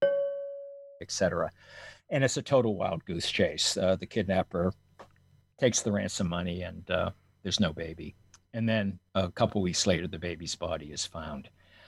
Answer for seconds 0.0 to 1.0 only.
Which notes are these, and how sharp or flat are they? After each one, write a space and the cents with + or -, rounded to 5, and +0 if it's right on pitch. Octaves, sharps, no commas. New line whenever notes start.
C#5 +20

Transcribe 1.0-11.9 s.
etc. And it's a total wild goose chase. Uh, the kidnapper takes the ransom money, and uh, there's no baby. And then a couple weeks later, the baby's body is found.